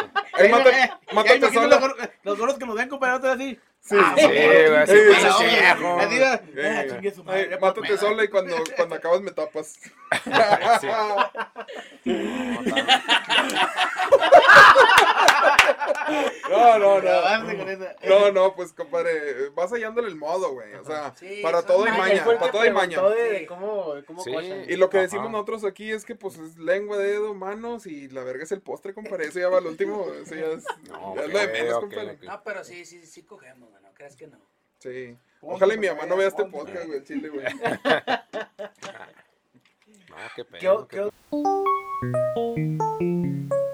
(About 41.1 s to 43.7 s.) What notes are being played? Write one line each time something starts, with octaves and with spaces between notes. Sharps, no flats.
D4
G4
C#6
B2
D#5
A#3
D#3
A4
F3
C#3
C#5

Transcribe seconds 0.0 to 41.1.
Ahí mata- mátate Los, sola. gorros- los gorros que nos ven, compadre, otros así. Sí, Sí, güey, Sí, sí, sí. Ah, mátate sola y cuando, cuando acabas me tapas. No, no, no. Esa. No, no, pues compadre, vas hallándole el modo, güey. O sea, Sí, para todo hay mañas. maña, para todo hay maña. preguntó de, de cómo, de cómo Sí. Y lo que Ajá. decimos nosotros aquí es que pues es lengua, dedo, manos y la verga es el postre, compadre. Eso ya va al último. Eso ya es, No, ya es lo de menos, compadre. No, pero sí, sí, sí cogemos, güey, no creas que no. Sí. Ojalá y mi mamá no vea este podcast, güey, el chile, güey. No, qué ¿Qué, pedo, o- qué qué pedo.